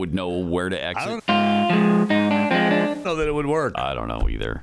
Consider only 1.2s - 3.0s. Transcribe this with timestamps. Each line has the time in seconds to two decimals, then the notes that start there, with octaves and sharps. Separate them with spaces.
1.29 G#2 F4
1.70 F3 G#3
2.10 G#2 D#4
2.31 D4
2.51 F3 G#3 C4
2.71 D4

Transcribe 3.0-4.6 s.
know that it would work. I don't know either.